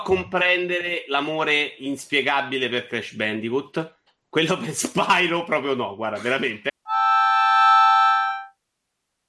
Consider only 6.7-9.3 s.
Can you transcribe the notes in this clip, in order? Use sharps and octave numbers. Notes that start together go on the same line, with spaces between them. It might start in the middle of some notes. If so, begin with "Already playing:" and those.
G5 A5 E6